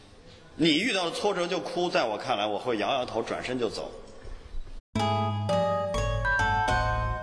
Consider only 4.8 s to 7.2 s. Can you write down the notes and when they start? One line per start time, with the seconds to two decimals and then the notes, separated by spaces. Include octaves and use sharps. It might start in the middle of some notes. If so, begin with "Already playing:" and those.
4.95 G#2 A3 E4 G#4
5.49 G2 F3 G#4 D5 D#5
5.94 G1 A2 C#5 C#6
6.25 B5 G6
6.39 F#1 G#2 A4 F#5
6.68 D#1 A1 A2 F#4 C5 D#5 F#5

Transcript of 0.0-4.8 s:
你遇到了挫折就哭，在我看来，我会摇摇头，转身就走。